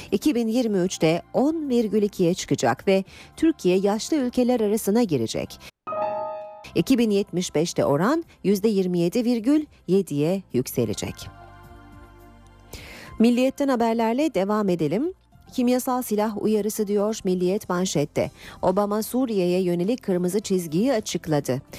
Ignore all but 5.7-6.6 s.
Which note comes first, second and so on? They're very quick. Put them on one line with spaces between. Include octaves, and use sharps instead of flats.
D#6 D#5 G#5 A5